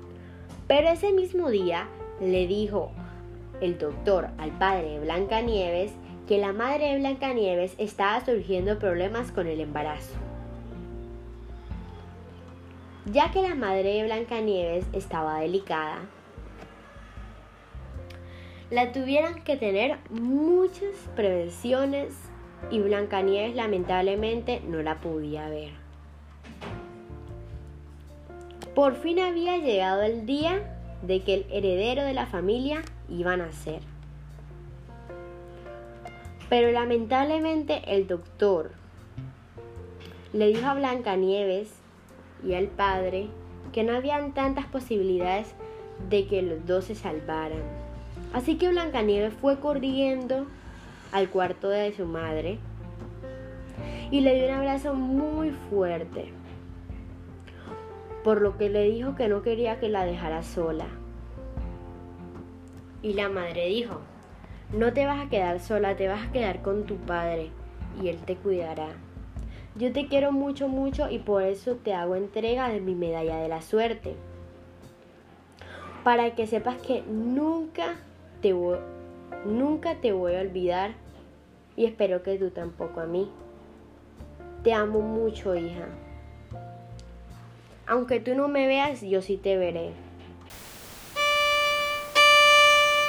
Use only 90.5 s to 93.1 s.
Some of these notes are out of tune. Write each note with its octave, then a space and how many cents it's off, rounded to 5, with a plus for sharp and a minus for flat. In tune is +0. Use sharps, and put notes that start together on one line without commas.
D5 -5
D5 +0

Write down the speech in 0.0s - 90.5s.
Pero ese mismo día le dijo el doctor al padre de Blancanieves que la madre de Blancanieves estaba surgiendo problemas con el embarazo. Ya que la madre de Blancanieves estaba delicada, la tuvieron que tener muchas prevenciones y Blancanieves lamentablemente no la podía ver. Por fin había llegado el día de que el heredero de la familia iba a nacer. Pero lamentablemente el doctor le dijo a Blancanieves y al padre que no habían tantas posibilidades de que los dos se salvaran. Así que Blancanieves fue corriendo al cuarto de su madre y le dio un abrazo muy fuerte, por lo que le dijo que no quería que la dejara sola. Y la madre dijo, no te vas a quedar sola, te vas a quedar con tu padre y él te cuidará. Yo te quiero mucho, mucho y por eso te hago entrega de mi medalla de la suerte. Para que sepas que nunca te nunca te voy a olvidar y espero que tú tampoco a mí. Te amo mucho, hija. Aunque tú no me veas, yo sí te veré.